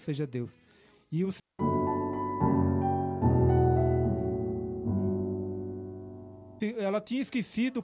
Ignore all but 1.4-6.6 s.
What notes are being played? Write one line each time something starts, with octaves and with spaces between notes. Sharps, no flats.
G1 G2 D3 F#3 B5
A5
B5
F#1 F#2 C#3 G3 A5
G5
E1 E2 B2 F#3 A5
F#5
E5
A1 A2 F#3
G1 G2 F#3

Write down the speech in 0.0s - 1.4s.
seja Deus. E